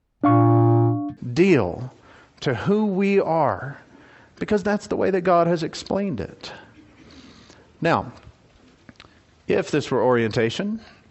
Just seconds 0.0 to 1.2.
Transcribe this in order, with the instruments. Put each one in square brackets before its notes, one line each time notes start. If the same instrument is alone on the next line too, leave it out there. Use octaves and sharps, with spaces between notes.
[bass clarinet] A#2 [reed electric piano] D4 F5 C#6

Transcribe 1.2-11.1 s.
deal to who we are because that's the way that God has explained it. Now, if this were orientation